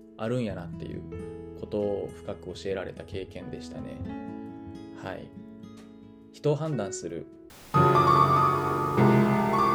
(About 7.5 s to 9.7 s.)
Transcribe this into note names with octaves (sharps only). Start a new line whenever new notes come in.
F#1 F2 C#3 F#3 D#6
D6
C#6
D6
D#6
C2 C3 F3 G#3
C#6
D6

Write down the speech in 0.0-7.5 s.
あるんやなっていうことを深く教えられた経験でしたね。はい。人を判断する、